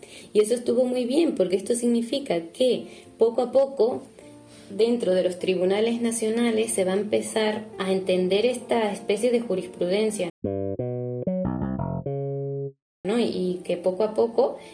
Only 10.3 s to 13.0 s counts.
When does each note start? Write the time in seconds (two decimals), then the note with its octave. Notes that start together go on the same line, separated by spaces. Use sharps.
10.44 G2
10.79 B2
11.27 F#3
11.44 B1
11.61 C2
11.78 F1
12.06 C#3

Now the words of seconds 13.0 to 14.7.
¿no? Y, que poco a poco